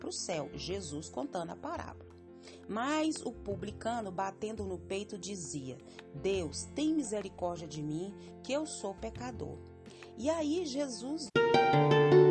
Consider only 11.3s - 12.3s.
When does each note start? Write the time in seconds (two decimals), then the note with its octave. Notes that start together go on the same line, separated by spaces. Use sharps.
11.36 A#4
11.54 G5
11.73 D3
11.91 A4
12.12 F#4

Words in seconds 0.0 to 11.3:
para o céu. Jesus contando a parábola. Mas o publicano, batendo no peito, dizia: Deus, tem misericórdia de mim, que eu sou pecador. E aí Jesus